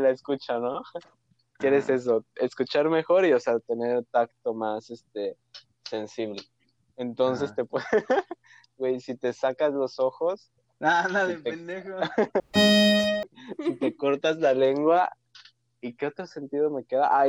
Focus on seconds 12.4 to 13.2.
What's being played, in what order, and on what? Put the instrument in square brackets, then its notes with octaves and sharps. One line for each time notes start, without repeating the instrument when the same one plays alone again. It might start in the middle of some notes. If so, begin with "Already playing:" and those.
[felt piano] G#3 [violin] D#5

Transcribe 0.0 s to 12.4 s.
la escucha, ¿no? Quieres Ajá. eso, escuchar mejor y, o sea, tener tacto más, este, sensible. Entonces Ajá. te puede, güey, si te sacas los ojos, Nada de te- pendejo.